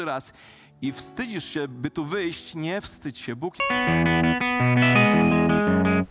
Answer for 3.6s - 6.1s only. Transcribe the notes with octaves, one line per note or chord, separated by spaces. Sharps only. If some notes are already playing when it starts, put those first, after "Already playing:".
Already playing: C#5
B3
E2
B3
B3
B3
B2
B3
E5
G#3 D#5
E2
G#3
G#3
F#2
G#3